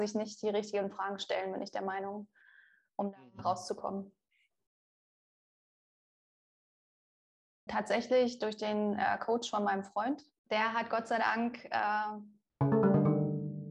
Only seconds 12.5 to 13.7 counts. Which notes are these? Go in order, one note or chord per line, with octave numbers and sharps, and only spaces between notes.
C#3
A3
G3
D3
D#3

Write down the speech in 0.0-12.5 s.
sich nicht die richtigen Fragen stellen, bin ich der Meinung, um da mhm. rauszukommen. Tatsächlich durch den äh, Coach von meinem Freund. Der hat Gott sei Dank äh,